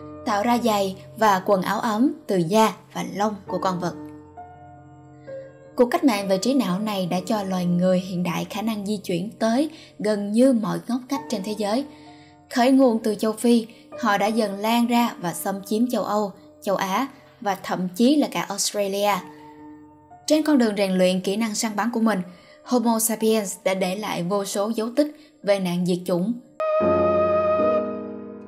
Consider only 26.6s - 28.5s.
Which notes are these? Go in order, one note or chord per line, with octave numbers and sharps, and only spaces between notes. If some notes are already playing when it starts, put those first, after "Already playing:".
Already playing: D#5
F#2 F3 G#3 C#4 F4
G#3 B3 D#4 A#4